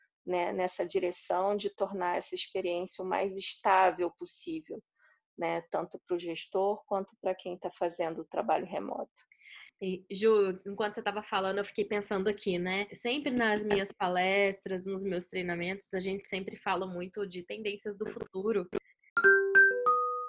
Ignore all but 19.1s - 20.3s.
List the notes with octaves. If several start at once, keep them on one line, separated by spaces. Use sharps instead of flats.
F6
G4 G6
G6
B4
D#6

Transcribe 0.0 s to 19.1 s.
né, nessa direção de tornar essa experiência o mais estável possível, né, tanto para o gestor quanto para quem está fazendo o trabalho remoto. Ju, enquanto você estava falando, eu fiquei pensando aqui, né? Sempre nas minhas palestras, nos meus treinamentos, a gente sempre fala muito de tendências do futuro.